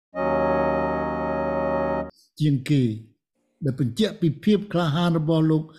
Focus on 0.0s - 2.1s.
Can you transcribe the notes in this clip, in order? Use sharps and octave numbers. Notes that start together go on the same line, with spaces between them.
D#2 F#3 C#4 D#5